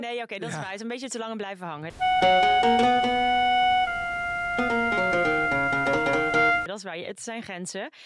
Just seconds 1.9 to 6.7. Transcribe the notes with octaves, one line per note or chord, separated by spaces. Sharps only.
F#5
F#3 F#5
G#3
A#3 F#5
A#3
B3
B3
F5
B3
A#3
G#3
F#3
F3
D#3
C#3
C#3
C#3
D#3
C#3
D#3
D#3 F5